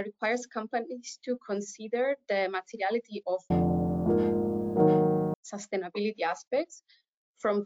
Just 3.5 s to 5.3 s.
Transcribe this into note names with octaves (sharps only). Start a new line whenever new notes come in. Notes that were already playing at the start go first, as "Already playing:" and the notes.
Already playing: F1 F2 D3
G#2 F3 A#3
D#3 F#3 A#3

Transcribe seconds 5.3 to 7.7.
sustainability aspects from